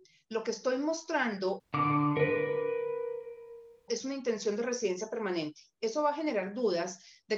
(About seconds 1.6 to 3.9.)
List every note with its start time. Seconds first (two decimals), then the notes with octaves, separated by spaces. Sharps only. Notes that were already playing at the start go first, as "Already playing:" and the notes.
1.74 D3 D6
2.17 A#4 B4